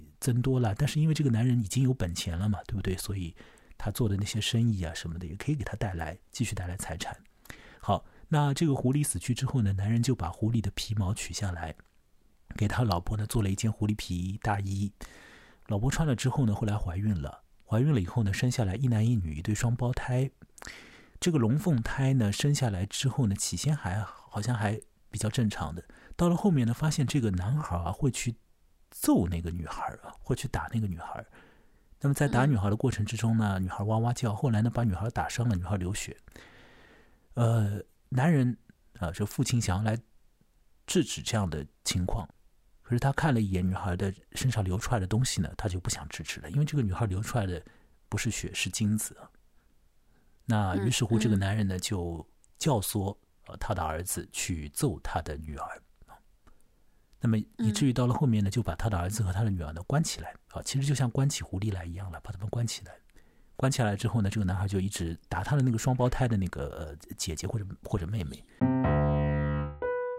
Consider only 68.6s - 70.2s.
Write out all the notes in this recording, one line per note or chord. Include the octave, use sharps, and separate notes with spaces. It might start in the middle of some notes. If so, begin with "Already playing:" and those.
C3
D2
B4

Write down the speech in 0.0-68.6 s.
增多了。但是因为这个男人已经有本钱了嘛，对不对？所以他做的那些生意啊什么的，也可以给他带来继续带来财产。好，那这个狐狸死去之后呢，男人就把狐狸的皮毛取下来，给他老婆呢做了一件狐狸皮大衣。老婆穿了之后呢，后来怀孕了，怀孕了以后呢，生下来一男一女一对双胞胎。这个龙凤胎呢，生下来之后呢，起先还好像还比较正常的，到了后面呢，发现这个男孩啊会去揍那个女孩啊，会去打那个女孩。那么在打女孩的过程之中呢，女孩哇哇叫，后来呢把女孩打伤了，女孩流血。呃，男人啊，这父亲想要来制止这样的情况，可是他看了一眼女孩的身上流出来的东西呢，他就不想制止了，因为这个女孩流出来的不是血，是精子啊。那于是乎，这个男人呢就教唆呃他的儿子去揍他的女儿啊。那么以至于到了后面呢，就把他的儿子和他的女儿呢关起来啊，其实就像关起狐狸来一样了，把他们关起来。关起来之后呢，这个男孩就一直打他的那个双胞胎的那个呃姐姐或者或者妹妹，